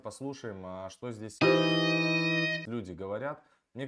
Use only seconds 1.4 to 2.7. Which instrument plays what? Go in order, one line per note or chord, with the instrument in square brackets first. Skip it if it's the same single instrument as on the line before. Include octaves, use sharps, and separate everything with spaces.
[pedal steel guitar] E3 D#4 [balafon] F4 G4 C5 [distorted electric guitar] D#5